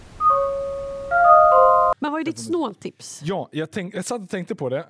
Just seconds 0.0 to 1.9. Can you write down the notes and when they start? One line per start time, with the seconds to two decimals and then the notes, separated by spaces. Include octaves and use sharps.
0.20 D#6
0.30 C#5 C#6
1.11 F5 F6
1.24 D#5 D#6
1.51 C5 C6